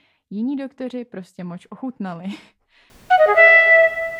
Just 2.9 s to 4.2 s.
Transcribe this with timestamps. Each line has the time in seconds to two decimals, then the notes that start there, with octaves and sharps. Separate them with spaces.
3.10 F#5
3.19 D#5
3.27 G#4
3.36 E5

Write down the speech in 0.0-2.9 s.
Jiní doktoři prostě moč ochutnali.